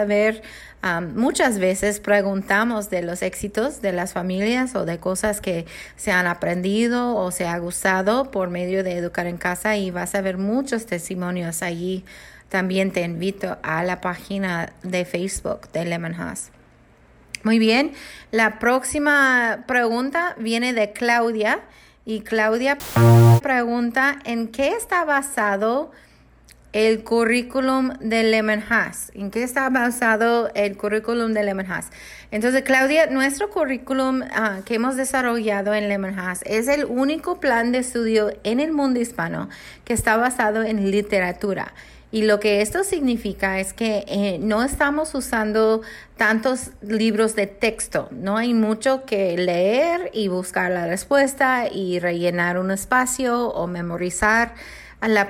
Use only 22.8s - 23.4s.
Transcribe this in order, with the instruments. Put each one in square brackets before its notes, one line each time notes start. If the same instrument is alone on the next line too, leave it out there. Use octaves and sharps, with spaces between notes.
[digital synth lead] A#2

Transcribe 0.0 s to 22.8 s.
ver muchas veces preguntamos de los éxitos de las familias o de cosas que se han aprendido o se ha gustado por medio de educar en casa y vas a ver muchos testimonios allí. También te invito a la página de Facebook de Lemon House. Muy bien, la próxima pregunta viene de Claudia y Claudia